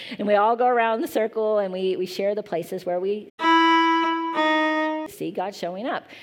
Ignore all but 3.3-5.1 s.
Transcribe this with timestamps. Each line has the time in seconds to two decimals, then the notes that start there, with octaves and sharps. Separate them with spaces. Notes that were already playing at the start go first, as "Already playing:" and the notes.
3.40 E4
4.34 D#4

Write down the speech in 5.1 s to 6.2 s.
see God showing up.